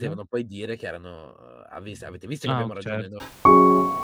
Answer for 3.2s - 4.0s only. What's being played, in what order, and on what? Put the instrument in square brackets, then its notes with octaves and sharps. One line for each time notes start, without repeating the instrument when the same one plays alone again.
[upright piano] F#3 C#4 G#4 [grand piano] C#6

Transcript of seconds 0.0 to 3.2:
potevano poi dire che erano... Uh, avete visto che ah, abbiamo ragione certo.